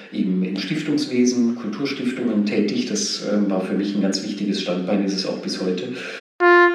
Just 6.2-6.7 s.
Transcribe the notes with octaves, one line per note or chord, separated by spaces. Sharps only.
F4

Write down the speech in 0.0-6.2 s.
eben im Stiftungswesen, Kulturstiftungen tätig. Das ähm, war für mich ein ganz wichtiges Standbein, ist es auch bis heute.